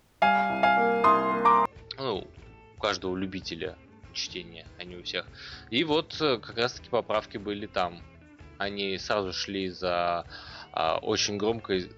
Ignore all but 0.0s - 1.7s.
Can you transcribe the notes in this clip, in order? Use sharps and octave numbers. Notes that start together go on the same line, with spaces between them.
G3 F5 G#5
C2
F5 G#5
A#3
C2 C6 D#6
A#3
A#5 D6